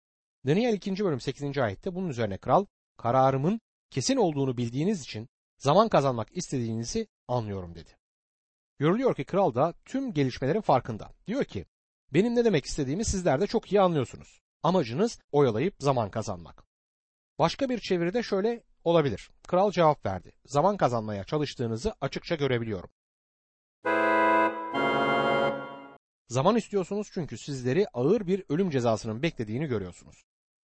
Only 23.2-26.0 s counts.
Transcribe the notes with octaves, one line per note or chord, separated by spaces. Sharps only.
A2 E4 G#4 B4 C5
D2 A#2 C#3 C#4 F5 C6